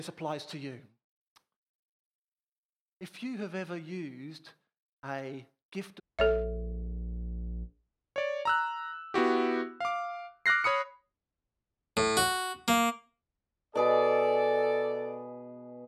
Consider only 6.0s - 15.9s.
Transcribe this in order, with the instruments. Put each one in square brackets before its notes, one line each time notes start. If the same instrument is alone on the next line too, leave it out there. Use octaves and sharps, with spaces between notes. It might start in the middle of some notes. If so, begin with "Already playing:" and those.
[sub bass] A#1 [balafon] A4 C#5 E5
[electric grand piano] C#5 D5
A#5 E6 F#6
B3 E4 F#4 G4
F5 D6
D6 F6 F#6 A#6 C7
C#5 B5 D#6 C#7
[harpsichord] A2
F#4
A#3
[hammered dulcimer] B2 G#4 B4 [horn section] A4 D5